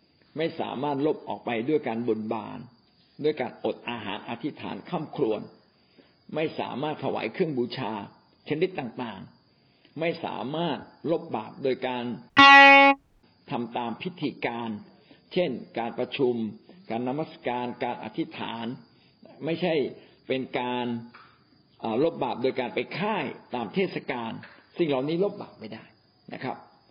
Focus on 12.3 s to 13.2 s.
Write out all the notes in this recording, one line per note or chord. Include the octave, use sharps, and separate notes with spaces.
C#4